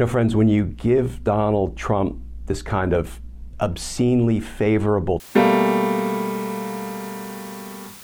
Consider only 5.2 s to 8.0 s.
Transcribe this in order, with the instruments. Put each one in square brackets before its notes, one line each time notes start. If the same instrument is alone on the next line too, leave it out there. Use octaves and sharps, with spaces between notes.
[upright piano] B2 G3 A3 A#3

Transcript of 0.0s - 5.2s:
know, friends, when you give Donald Trump this kind of obscenely favorable